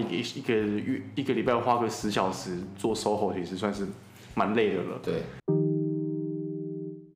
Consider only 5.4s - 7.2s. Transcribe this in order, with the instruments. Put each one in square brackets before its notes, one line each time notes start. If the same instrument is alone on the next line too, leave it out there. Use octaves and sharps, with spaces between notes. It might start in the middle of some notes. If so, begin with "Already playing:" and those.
[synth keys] D#3 F3 D#4 G4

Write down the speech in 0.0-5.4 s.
一个一个月一个礼拜花个十小时做 SOHO，其实算是 蛮累的了。对